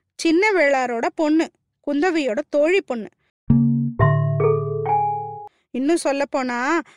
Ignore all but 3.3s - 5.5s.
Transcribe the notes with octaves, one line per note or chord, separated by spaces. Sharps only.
C#3 A#3
A2 D3 G4 E5 C6
G#4 A4
G5 G#5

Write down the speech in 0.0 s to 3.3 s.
சின்ன வேளாரோட பொண்ணு குந்தவையோட தோழி பொண்ணு.